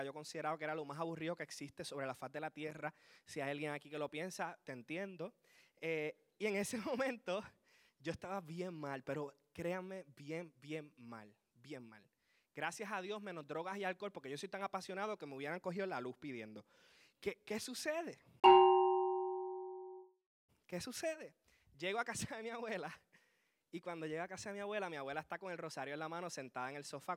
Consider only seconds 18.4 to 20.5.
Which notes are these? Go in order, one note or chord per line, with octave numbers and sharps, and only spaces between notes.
F#4 G5 G#5 A#5 C6 F7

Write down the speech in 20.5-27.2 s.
¿Qué sucede? Llego a casa de mi abuela y cuando llego a casa de mi abuela, mi abuela está con el rosario en la mano, sentada en el sofá.